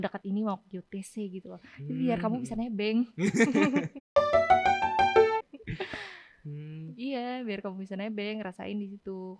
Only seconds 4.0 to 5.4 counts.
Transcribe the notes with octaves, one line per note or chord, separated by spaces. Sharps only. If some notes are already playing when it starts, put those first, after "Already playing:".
D5
E5
F#5
G5
A5
G5
A4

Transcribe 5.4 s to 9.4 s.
Hmm. iya biar kamu bisa nebeng ngerasain di situ.